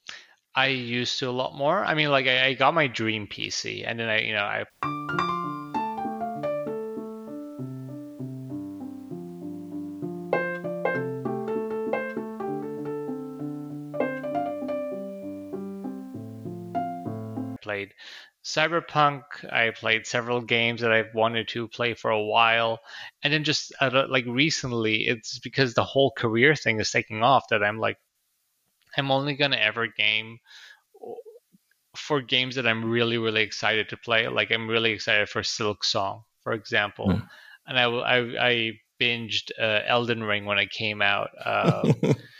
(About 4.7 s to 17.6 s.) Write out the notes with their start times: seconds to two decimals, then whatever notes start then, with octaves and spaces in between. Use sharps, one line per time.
4.83 D3 D6
5.09 F3 F6
5.19 D6
5.29 C6
5.44 D3
5.74 A3 A5
5.97 G5
6.05 A3
6.21 F5
6.35 D3
6.43 D5
6.66 A3 A4
6.97 A3
7.27 D4
7.58 C3
7.88 D4
8.19 C3
8.50 G2
8.80 C4
9.11 F3
9.41 G2
9.72 G2
10.02 F3
10.33 F3 C5
10.64 F3 D5
10.85 C5
10.94 C3 A4
11.25 A3 G4
11.48 A4
11.56 A3
11.70 A4
11.87 A3
11.93 C5
12.17 A3 A4
12.40 G4
12.47 D3
12.62 A4
12.77 D3
12.85 A4
13.08 C4
13.39 D3
13.70 D3
13.94 D5
14.00 C4 C5
14.23 D5
14.31 G2 F5
14.46 D5
14.61 C4
14.68 D5
14.92 G3
15.22 G2
15.53 G3
15.84 C4
16.14 A2
16.45 F3
16.75 C4 F5
17.05 A2
17.36 C4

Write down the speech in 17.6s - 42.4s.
played Cyberpunk. I played several games that I've wanted to play for a while, and then just uh, like recently, it's because the whole career thing is taking off that I'm like, I'm only gonna ever game for games that I'm really really excited to play. Like I'm really excited for Silksong, for example, mm. and I, I, I binged uh, Elden Ring when it came out. Um,